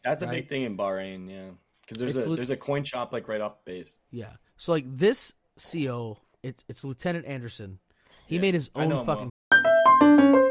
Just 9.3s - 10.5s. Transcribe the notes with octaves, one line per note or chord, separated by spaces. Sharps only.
G6
E5
C6
D4
C#4
C5